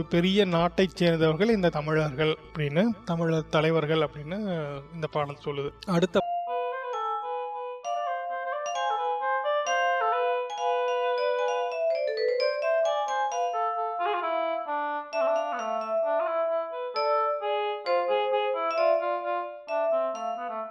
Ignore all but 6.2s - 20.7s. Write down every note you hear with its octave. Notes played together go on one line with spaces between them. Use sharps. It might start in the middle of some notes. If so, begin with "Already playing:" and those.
Already playing: F5
B4
C5
B4
A4 G#5
B4
B4
D5 F5
D5
C5
C5
C5
D5
F5
C5 G#5
A4
B4
C5
D5
C5 F5
A4
B4
G#5
B4 F5
F5
D5
G#5
F5
E5
C5
D5
A4
B4
C5
C5 D5
C5 E5
D5 G#5
C5 G#5
B4 F5
A4
A4
F4
G#4
F4
E4
D4
D4 E5
C4
D4
F5
B3
A3 F5
E5
D4
F4
E4
E4
B4
A4 D5
G#4
F4 C5
G#4
G#4
E4
E5
F4 D5
F4
F4
D4 E5
C4
A3 F5
B3
A3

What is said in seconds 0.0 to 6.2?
பெரிய நாட்டைச் சேர்ந்தவர்கள் இந்த தமிழர்கள் அப்படின்னு தமிழர் தலைவர்கள் அப்படின்னு இந்த பாடல் சொல்லுது. அடுத்த